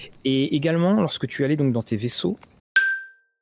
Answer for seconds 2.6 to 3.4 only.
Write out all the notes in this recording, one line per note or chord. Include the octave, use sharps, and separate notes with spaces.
G6